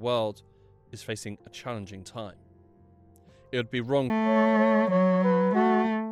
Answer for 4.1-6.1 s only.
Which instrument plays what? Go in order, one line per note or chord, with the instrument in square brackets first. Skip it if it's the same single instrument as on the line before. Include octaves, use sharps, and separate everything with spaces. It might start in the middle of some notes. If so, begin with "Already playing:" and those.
Already playing: [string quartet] A3
[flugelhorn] C#5
C#5
[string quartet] F#3 [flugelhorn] C#5
[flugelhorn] B4
[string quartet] A3 [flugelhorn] F#4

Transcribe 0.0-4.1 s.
world, is facing a challenging time. It would be wrong